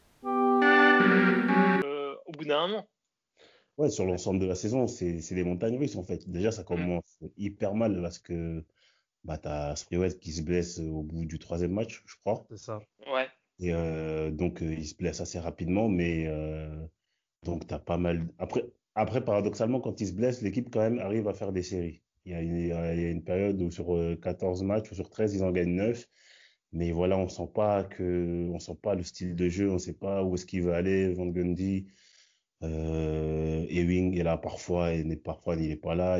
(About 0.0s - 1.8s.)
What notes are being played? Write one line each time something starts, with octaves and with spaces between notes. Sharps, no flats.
B3 G4
D4 F#5 A5
F#3 G3 A#3
F#3 G3 C#4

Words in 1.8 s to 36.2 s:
au bout d'un moment. Ouais, sur l'ensemble de la saison, c'est c'est des montagnes russes en fait. Déjà, ça commence hyper mal parce que bah t'as Sprewell qui se blesse au bout du troisième match, je crois. C'est ça. ouais Et euh, donc euh, il se blesse assez rapidement, mais euh, donc t'as pas mal. Après, après paradoxalement, quand il se blesse, l'équipe quand même arrive à faire des séries. Il y a une, il y a une période où sur euh, 14 matchs ou sur 13, ils en gagnent 9. Mais voilà, on sent pas que, on sent pas le style de jeu, on sait pas où est-ce qu'il veut aller, Van Gundy. Euh, Ewing est là parfois, et n'est parfois il est pas là.